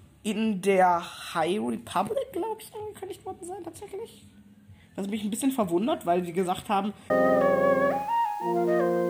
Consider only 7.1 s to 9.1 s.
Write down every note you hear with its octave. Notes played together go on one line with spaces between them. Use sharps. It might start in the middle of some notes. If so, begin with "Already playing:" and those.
Already playing: F2 C#3 G3 C4 D#5
C#5
G#5
A#5
G#5
F3 A#3 F4 A#5
F5
D#5
C5